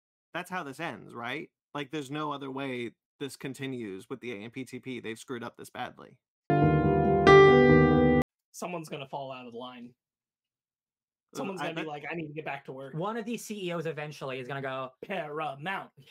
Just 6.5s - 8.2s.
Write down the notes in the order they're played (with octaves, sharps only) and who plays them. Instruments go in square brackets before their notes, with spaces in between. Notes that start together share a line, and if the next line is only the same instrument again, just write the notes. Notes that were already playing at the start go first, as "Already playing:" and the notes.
Already playing: [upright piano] D3 G3 B3 [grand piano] F4
[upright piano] D#2
G3
G3
[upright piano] D3 [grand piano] G4
[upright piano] B3
D#2
B3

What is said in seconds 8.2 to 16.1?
someone's gonna fall out of the line someone's gonna be I- like i need to get back to work one of these CEOs eventually is gonna go. paramount